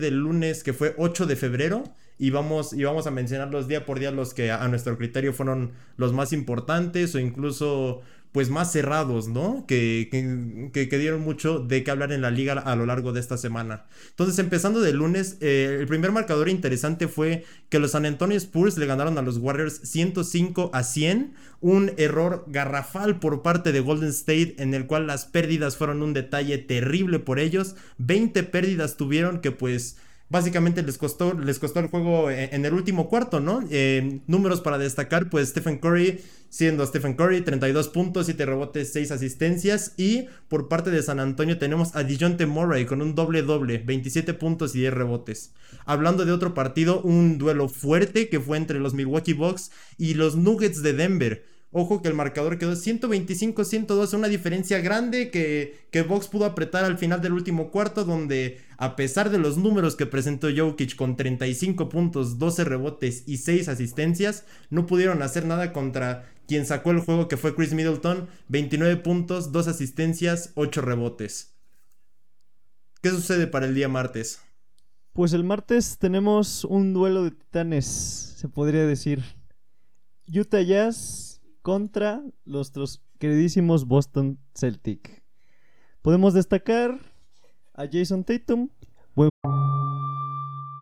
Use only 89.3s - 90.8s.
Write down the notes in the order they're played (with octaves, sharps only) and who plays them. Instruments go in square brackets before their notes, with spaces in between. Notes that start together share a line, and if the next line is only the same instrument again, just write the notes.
[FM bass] C#3 [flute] D6